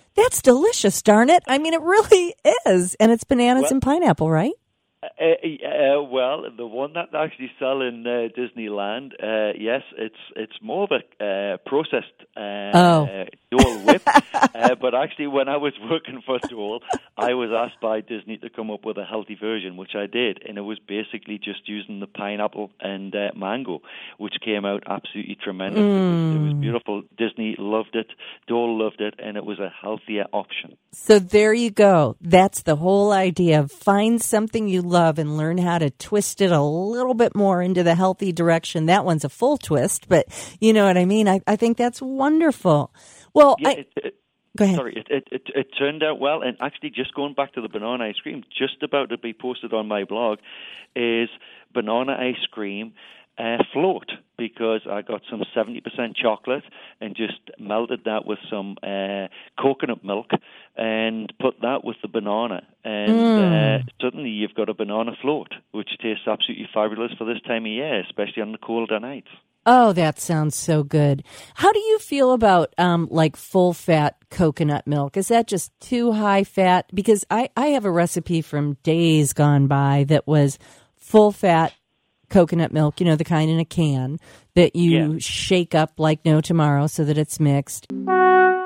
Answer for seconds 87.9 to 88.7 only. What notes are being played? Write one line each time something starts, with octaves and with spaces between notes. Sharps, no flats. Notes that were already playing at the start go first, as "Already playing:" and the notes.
Already playing: G3 C4
F#4